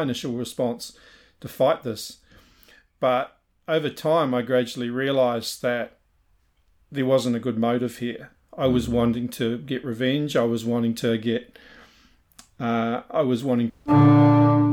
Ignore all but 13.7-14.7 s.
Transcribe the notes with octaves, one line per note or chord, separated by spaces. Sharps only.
A#2 D3 D4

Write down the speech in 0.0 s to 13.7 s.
initial response to fight this. But over time, I gradually realised that there wasn't a good motive here. I was wanting to get revenge. I was wanting to get. Uh, I was wanting